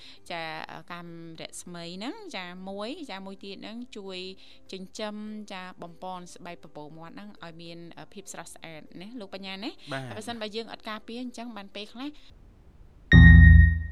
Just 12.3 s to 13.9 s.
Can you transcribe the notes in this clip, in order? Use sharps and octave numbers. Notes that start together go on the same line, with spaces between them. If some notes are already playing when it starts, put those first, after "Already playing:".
A#1 E2 A#6